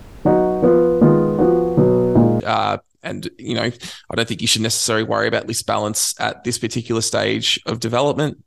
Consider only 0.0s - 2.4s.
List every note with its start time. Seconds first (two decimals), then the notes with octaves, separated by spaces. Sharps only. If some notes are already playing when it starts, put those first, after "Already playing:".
0.25 F#3 B3 D#4 F#4
0.62 F3 B3 F4
1.01 D#3 G#3 B3 F4
1.39 F3 B3 F#4
1.77 B2 F#3 B3
2.15 A#2 G#3 D#4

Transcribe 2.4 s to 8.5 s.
Uh, and, you know, I don't think you should necessarily worry about list balance at this particular stage of development.